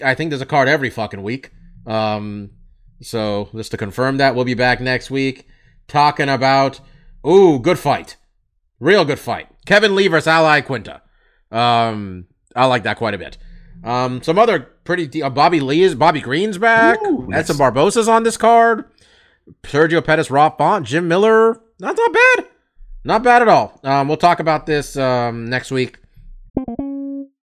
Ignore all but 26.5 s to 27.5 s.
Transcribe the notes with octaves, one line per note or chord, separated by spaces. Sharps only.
C4
A#3
C#4